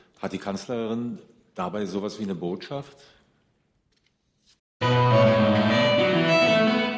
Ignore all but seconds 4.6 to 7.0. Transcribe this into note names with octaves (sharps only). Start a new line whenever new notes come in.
B2 B4
A2 C#5
A2
G#2
A2
B2 D5
F#3
E3
E5
B3
A3
B3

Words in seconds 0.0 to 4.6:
Hat die Kanzlerin dabei sowas wie eine Botschaft?